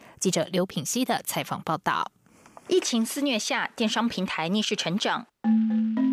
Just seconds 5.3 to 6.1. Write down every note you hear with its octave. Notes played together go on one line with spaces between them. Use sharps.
A3
A3
C4